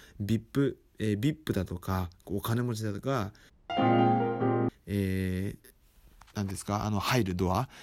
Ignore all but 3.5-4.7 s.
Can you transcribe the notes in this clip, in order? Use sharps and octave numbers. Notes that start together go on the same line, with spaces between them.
F5
A#2 G#3 C4 G5
G5
A#4
A#2 G#3 C4 G4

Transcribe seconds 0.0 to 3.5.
VIP、えー、VIP だとか、お金持ちだとか、